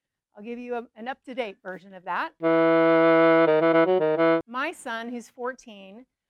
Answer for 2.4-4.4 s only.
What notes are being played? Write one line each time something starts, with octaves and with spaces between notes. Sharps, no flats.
E3
D#3
E3
E3
F#3
D#3
E3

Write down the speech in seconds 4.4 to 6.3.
My son, who's 14,